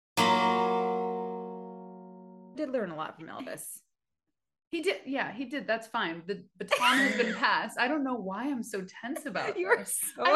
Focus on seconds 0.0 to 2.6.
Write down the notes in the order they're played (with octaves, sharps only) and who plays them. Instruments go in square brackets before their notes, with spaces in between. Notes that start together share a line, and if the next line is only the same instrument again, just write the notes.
[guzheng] F#3 A#3 F4 B5